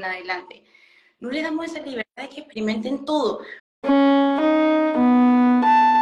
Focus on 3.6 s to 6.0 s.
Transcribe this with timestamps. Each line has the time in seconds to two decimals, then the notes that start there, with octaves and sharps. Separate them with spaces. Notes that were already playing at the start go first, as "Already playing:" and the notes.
3.84 C#4
4.41 D#4
4.97 B3
5.64 A5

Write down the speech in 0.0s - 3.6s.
en adelante. No le damos esa libertad de que experimenten todo,